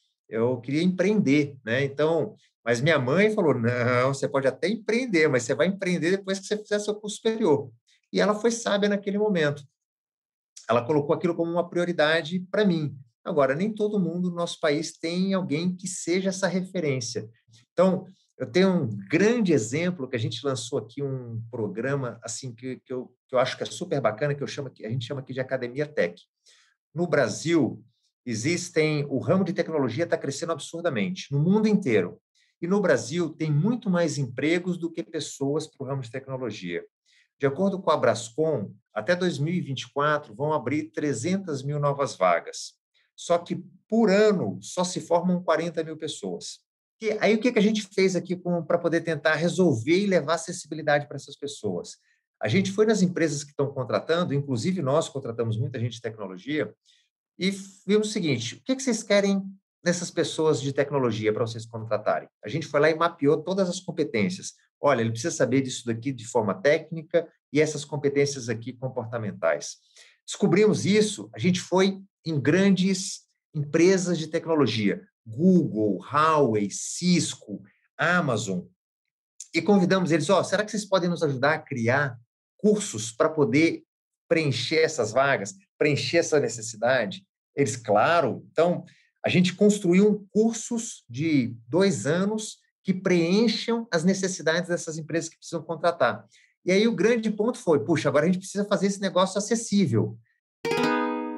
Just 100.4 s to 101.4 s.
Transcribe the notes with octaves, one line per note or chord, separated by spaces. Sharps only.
A#4
G#4
B3
D#4